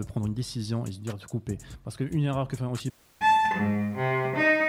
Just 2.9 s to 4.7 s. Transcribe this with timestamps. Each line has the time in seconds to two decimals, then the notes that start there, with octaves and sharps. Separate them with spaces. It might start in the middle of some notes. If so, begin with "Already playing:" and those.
3.22 A5
3.55 G#2
3.96 C3
4.35 D#4